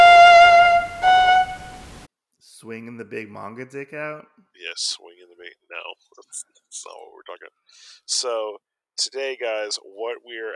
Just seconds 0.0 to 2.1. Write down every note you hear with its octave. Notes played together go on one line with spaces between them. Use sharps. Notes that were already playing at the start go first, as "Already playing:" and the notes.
Already playing: F5
F#5